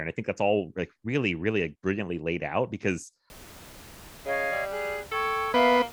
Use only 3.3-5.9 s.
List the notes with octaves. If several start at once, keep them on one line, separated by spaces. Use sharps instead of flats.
C#3 C#5 D#5 F5
G3
G#4 F#6
A4 G5 C#6 G#6
A#3 B3 B4 E5 F5